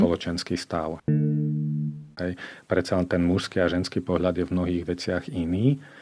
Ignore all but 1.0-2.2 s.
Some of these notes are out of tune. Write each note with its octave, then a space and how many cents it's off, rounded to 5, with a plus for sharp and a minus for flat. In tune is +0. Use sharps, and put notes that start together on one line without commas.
D3 +45 A3 +25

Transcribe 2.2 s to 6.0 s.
Hej. Predsa len ten mužský a ženský pohľad je v mnohých veciach iný.